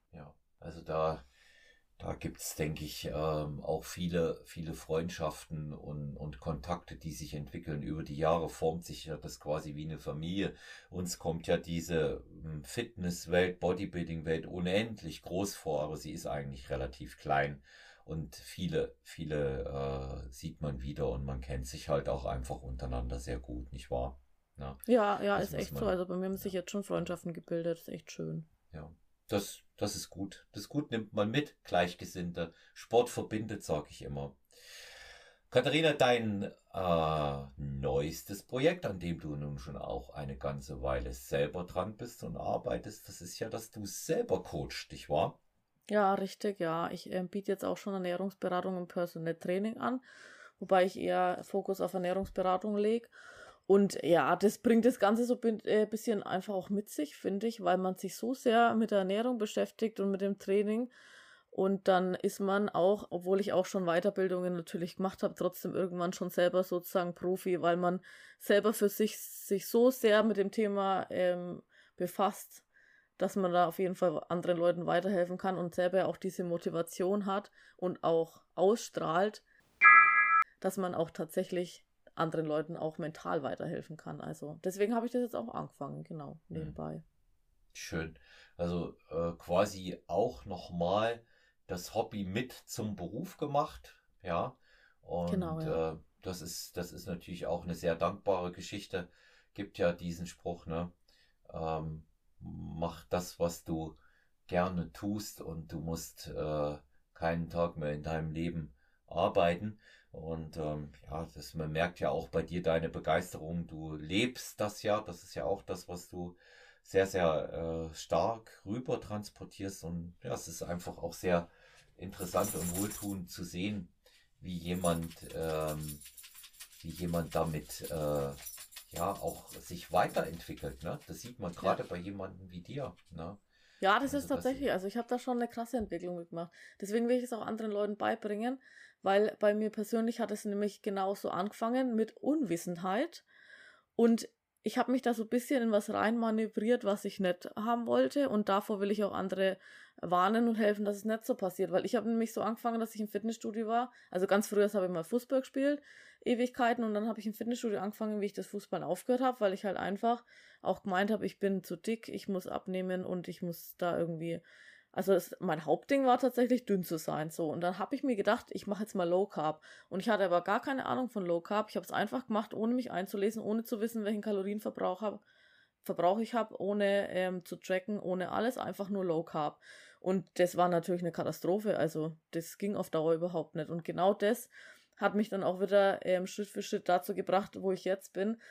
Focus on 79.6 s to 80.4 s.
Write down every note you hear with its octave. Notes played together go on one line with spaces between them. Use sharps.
D#6 E6 G#6 B6 C7 D7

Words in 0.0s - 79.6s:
Ja, also da, da gibt's, denke ich, ähm, auch viele, viele Freundschaften und, und Kontakte, die sich entwickeln. Über die Jahre formt sich ja das quasi wie eine Familie. Uns kommt ja diese ähm, Fitnesswelt, Bodybuilding-Welt unendlich groß vor, aber sie ist eigentlich relativ klein. Und viele, viele äh, sieht man wieder und man kennt sich halt auch einfach untereinander sehr gut, nicht wahr? Ja. Ja, ja, ist echt man- so. Also bei mir haben sich ja. jetzt schon Freundschaften gebildet, ist echt schön. Ja, das, das ist gut. Das gut nimmt man mit, Gleichgesinnte. Sport verbindet, sag ich immer. Katharina, dein äh, neuestes Projekt, an dem du nun schon auch eine ganze Weile selber dran bist und arbeitest, das ist ja, dass du selber coachst, nicht wahr? Ja, richtig, ja. Ich ähm, biete jetzt auch schon Ernährungsberatung und Personal Training an, wobei ich eher Fokus auf Ernährungsberatung lege. Und ja, das bringt das Ganze so ein äh, bisschen einfach auch mit sich, finde ich, weil man sich so sehr mit der Ernährung beschäftigt und mit dem Training. Und dann ist man auch, obwohl ich auch schon Weiterbildungen natürlich gemacht habe, trotzdem irgendwann schon selber sozusagen Profi, weil man selber für sich sich so sehr mit dem Thema ähm, befasst, dass man da auf jeden Fall anderen Leuten weiterhelfen kann und selber auch diese Motivation hat und auch ausstrahlt,